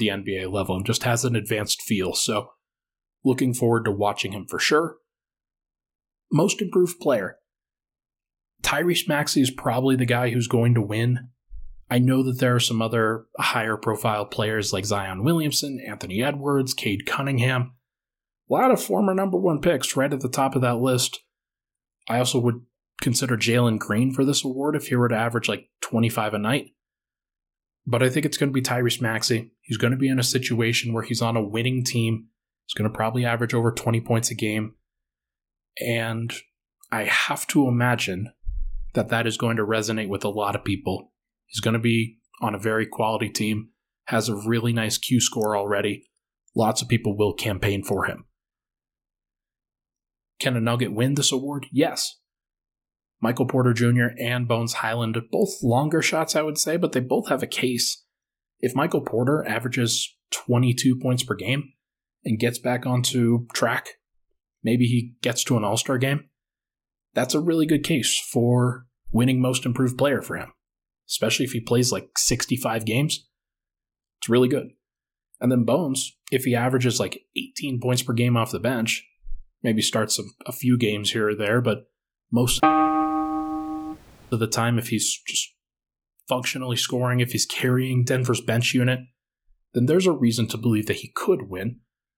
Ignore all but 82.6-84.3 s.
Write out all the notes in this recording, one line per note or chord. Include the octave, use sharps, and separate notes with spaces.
D#4 G5 C#6 D#6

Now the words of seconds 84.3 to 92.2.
of the time, if he's just functionally scoring, if he's carrying Denver's bench unit, then there's a reason to believe that he could win.